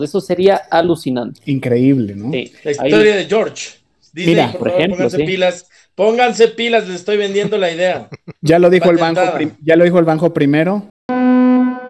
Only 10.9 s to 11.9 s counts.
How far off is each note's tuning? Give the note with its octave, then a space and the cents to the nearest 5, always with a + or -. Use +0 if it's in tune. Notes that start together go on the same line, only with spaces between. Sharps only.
B3 +35